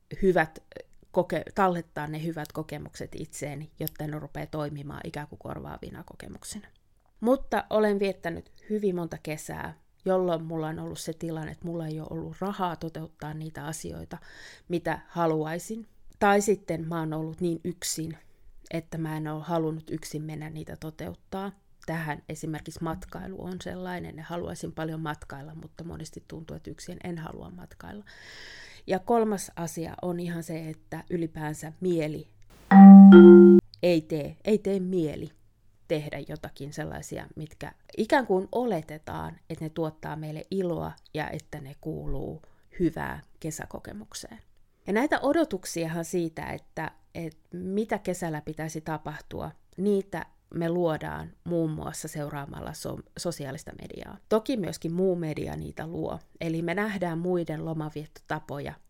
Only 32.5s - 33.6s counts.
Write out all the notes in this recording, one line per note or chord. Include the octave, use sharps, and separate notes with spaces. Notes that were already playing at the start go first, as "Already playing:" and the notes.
G3
F4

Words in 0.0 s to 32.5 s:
hyvät koke- tallettaa ne hyvät kokemukset itseeni, jotta ne rupeaa toimimaan ikään kuin korvaavina kokemuksina. Mutta olen viettänyt hyvin monta kesää jolloin mulla on ollut se tilanne, että mulla ei ole ollut rahaa toteuttaa niitä asioita, mitä haluaisin. Tai sitten mä oon ollut niin yksin, että mä en ole halunnut yksin mennä niitä toteuttaa. Tähän esimerkiksi matkailu on sellainen, että haluaisin paljon matkailla, mutta monesti tuntuu, että yksin en halua matkailla. Ja kolmas asia on ihan se, että ylipäänsä mieli